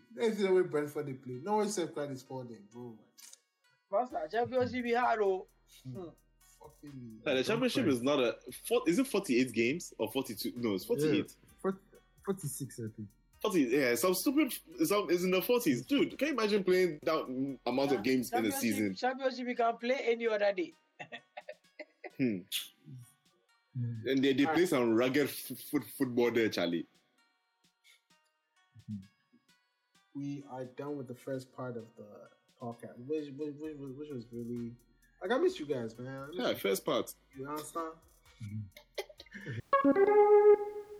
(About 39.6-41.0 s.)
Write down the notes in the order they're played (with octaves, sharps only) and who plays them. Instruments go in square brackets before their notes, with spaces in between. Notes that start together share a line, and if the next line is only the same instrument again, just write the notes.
[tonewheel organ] C#5
C#4
G4
G#4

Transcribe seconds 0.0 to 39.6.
That's the way Brentford they play. No one self cried is for them, bro. Barca, Championship be hard. Oh. Fucking Like, the championship is not a. four- Is it 48 games or 42? No, it's 48. 40 46, I think. 40, yeah, some stupid. Some is in the 40s, dude. Can you imagine playing that amount of games in a season? Championship, you can play any other day. Hmm. Mm. And they, they play some rugged f- foot, football there, Charlie. we are done with the first part of the podcast, which which, which, was- which was really like I miss you guys, man. I miss Yeah, first part. you, you understand?